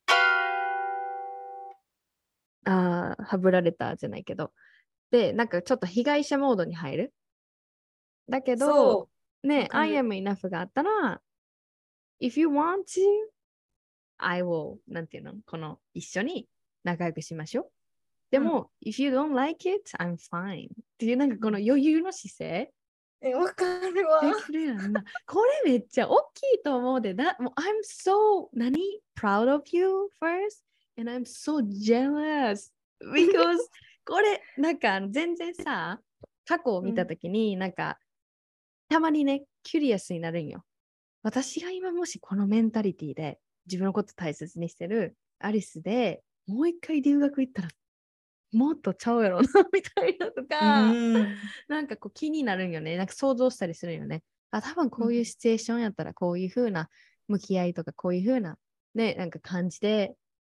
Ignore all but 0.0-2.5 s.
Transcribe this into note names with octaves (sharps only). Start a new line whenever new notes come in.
F#4 G4 B4 F5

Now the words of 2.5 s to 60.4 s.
ああ、はぶられたじゃないけど。で、なんかちょっと被害者モードに入る。だけど、ね、I am enough があったら、if you want to, I will, なんていうの？この一緒に仲良くしましょう。でも、うん、if you don't like it, I'm fine. っていうなんかこの余裕の姿勢。え、わかるわ。これめっちゃ大きいと思うで。だもう I'm so 何？proud of you first? And I'm so jealous because これなんか全然さ過去を見たときに、なんか、たまにねキュリアスになるんよ。私が今もしこのメンタリティで自分のこと大切にしてるアリスでもう一回留学行ったらもっとちゃうやろなみたいなとか、なんかこう気になるんよね。なんか想像したりするよね。あ多分こういうシチュエーションやったらこういう風な向き合いとかこういう風なねなんか感じで